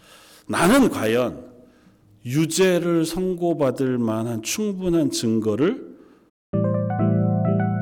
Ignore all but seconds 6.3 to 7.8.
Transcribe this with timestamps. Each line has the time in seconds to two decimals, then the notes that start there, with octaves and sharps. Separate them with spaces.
6.53 A2 E3 G3 D5
6.64 C5
6.74 D5
6.90 F#5
6.99 A2 E3 G3 E5
7.45 A2 E3 G3 E5
7.60 F#5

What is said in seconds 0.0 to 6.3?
나는 과연 유죄를 선고받을 만한 충분한 증거를